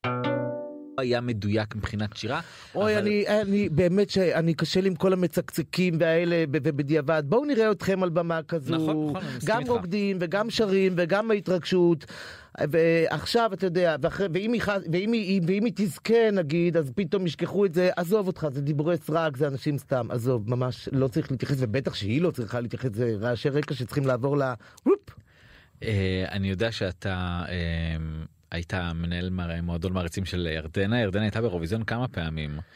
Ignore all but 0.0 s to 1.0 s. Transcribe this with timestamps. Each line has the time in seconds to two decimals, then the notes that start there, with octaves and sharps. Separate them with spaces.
0.04 B2
0.24 D4